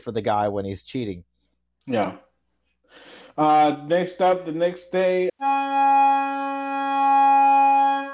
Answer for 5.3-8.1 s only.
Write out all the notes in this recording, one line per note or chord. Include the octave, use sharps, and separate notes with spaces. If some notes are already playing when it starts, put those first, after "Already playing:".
C#4 G#5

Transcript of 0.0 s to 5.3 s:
for the guy when he's cheating. Yeah. Uh, next up, the next day,